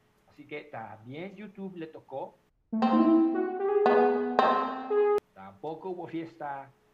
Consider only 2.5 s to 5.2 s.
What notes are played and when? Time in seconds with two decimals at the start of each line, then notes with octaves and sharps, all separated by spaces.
2.72 A3
2.82 A#3 C4
2.93 D#4
2.99 E4
3.34 F#4
3.59 G4
3.68 G#4
3.86 B3
4.39 C4
4.90 G#4